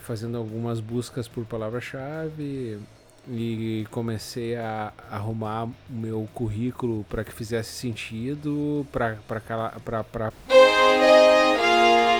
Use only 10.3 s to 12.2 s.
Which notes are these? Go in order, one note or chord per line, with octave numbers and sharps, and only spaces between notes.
C4 D#4 G#4 C5
D#5
A#3 F4 G#4 F5